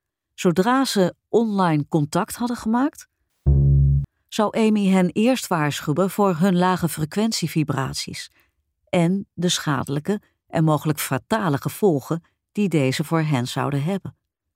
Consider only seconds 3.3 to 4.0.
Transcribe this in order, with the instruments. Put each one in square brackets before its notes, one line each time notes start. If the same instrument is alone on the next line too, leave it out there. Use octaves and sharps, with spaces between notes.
[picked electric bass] C#2